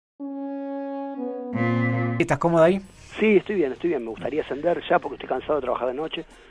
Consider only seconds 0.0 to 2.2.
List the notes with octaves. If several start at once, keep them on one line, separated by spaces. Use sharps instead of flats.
C#4
B3
A#2 C4